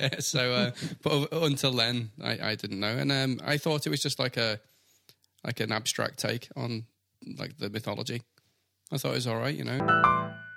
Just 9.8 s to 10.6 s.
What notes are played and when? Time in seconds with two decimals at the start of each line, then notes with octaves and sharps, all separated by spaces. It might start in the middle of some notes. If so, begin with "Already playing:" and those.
Already playing: A2 E3 G3
9.88 E6 F#6
10.04 C6 D6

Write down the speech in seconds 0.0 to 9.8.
yeah So, uh, but until then, I, I didn't know, and um, I thought it was just like a like an abstract take on like the mythology. I thought it was all right, you know.